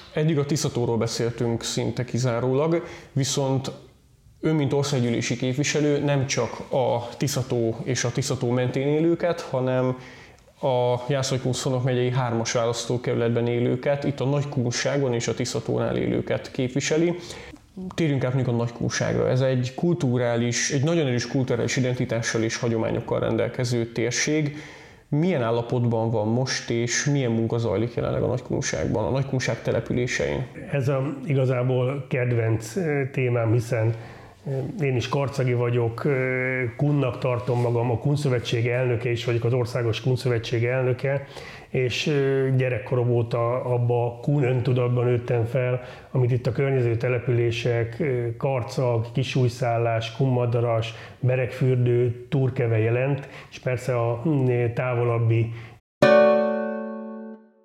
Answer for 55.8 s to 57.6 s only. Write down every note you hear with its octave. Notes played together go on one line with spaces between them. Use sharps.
A3 F#4 C#5 D5